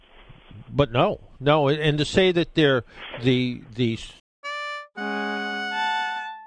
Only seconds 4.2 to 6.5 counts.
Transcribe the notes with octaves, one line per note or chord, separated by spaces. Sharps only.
D5
G#3 C#4 F#5
A5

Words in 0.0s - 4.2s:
but no, no, and, to say that they're the the